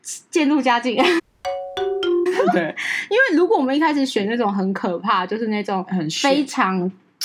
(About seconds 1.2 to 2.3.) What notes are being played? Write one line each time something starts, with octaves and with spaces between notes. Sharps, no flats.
C#5 F#5
F#4 G4 F#5
F4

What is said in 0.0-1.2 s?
渐入佳境。